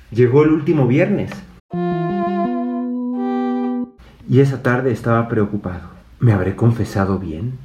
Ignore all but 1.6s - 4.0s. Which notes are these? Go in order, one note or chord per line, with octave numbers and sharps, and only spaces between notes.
F3 F4
E3
G3
G3
B3
G4